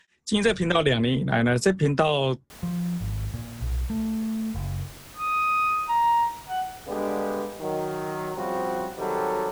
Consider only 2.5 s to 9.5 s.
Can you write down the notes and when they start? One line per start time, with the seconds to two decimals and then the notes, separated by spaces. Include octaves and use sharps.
2.63 F3
3.01 G#1
3.34 A#2
3.61 B1
3.90 A3
4.55 F#1
5.17 D#6
5.89 A#5
6.49 F#5
6.87 G2 D3 G#3 B3 G4
7.60 D#3 F#3
8.36 C#3 F3 G3 C4 F#4
8.97 C3 D#3 F#3 G3 A4